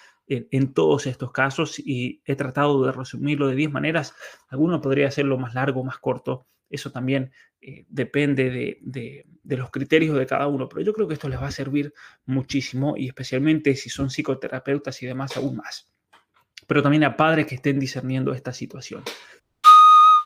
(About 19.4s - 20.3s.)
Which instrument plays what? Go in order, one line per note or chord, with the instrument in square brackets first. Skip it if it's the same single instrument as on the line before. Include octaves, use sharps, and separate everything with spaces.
[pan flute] D#6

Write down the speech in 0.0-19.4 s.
en, todos estos casos y he tratado de resumirlo de 10 maneras. Alguno podría hacerlo más largo, más corto. Eso también eh, depende de, los criterios de cada uno, pero yo creo que esto les va a servir muchísimo y especialmente si son psicoterapeutas y demás aún más. pero también a padres que estén discerniendo esta situación.